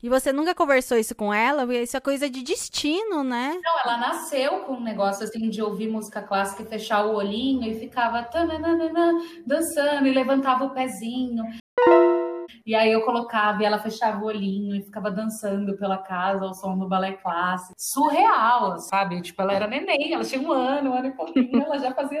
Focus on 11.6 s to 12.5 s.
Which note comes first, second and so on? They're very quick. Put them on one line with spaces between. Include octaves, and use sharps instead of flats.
B4 A#5 F4 E5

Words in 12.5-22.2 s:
E aí eu colocava e ela fechava o olhinho e ficava dançando pela casa ao som do balé clássico. Surreal, sabe? Tipo, ela era neném, ela tinha um ano, um ano e pouquinho, ela já fazia